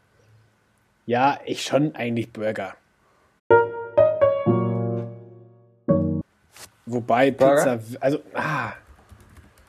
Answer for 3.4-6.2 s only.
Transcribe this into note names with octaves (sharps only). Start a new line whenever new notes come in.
A#4
D#5
C#5
A#2 F#3 A#3
F#2 D#3 A#3 C#5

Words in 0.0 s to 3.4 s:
ja, ich schon eigentlich Burger.